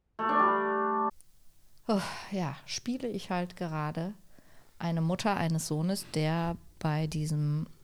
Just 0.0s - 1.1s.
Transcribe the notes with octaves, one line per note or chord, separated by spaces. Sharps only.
A3
D4
G3